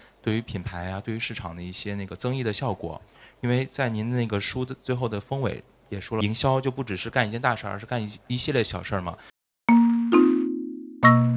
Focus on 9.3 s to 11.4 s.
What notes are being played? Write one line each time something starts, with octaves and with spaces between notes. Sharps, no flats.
A#3
C4 D#4 F4
B2 A#3 D#5 C#6 E6 A#6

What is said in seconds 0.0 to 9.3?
对于品牌啊，对于市场的一些那个增益的效果。因为在您那个书的最后的封尾也说了，营销就不只是干一件大事儿，而是干一一系列小事儿嘛。